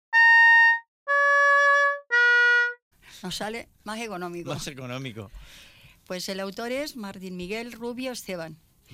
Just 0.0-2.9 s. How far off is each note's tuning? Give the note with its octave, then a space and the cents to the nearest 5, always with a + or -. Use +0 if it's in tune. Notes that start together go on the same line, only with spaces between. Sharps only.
A#5 -20
C#5 +40
B4 -40